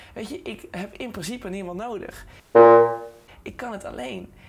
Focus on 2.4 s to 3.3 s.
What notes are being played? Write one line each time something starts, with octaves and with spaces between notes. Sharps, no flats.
A#2